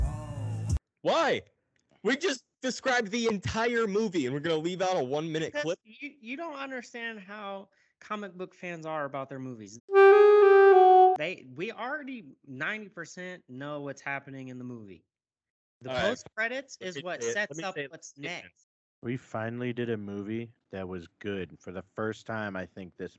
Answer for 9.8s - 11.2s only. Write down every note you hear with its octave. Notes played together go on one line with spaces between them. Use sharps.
G4
G#4
G4
F#4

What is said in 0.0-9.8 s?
Whoa. Why? We just described the entire movie and we're gonna leave out a one minute clip. You you don't understand how comic book fans are about their movies.